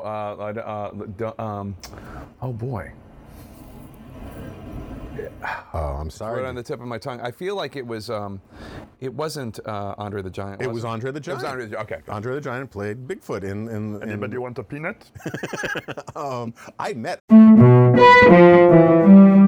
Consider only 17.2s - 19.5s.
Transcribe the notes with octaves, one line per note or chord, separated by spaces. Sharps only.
A3
B2
B4
F3
E3
G3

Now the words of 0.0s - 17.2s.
Uh, uh, uh, um, oh boy! Oh, I'm sorry, Right on the tip of my tongue. I feel like it was. Um, it wasn't uh, Andre the Giant. it was Andre the Giant. It was Andre the Giant. Okay. Andre the Giant played Bigfoot in in. in want a peanut? um, I met